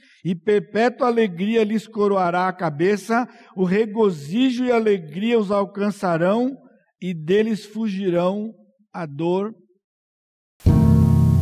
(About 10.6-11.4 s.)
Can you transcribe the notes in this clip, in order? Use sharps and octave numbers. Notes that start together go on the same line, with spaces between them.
F2 B2 D#3 A3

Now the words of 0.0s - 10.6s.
e perpétua alegria lhes coroará a cabeça, o regozijo e alegria os alcançarão, e deles fugirão a dor